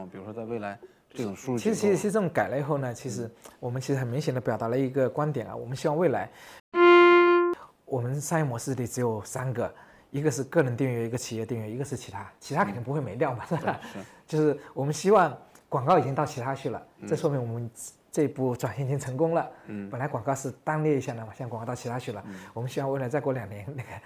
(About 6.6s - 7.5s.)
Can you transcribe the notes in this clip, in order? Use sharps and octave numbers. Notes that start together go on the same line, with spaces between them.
F4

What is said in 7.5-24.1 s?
我们商业模式里只有三个。一个是个人订阅，一个企业订阅，一个是其他，其他肯定不会没掉嘛，是吧？是，就是我们希望广告已经到其他去了，这说明我们这一步转型已经成功了。嗯，本来广告是单列一下的嘛，现在广告到其他去了。嗯，我们希望未来再过两年，那个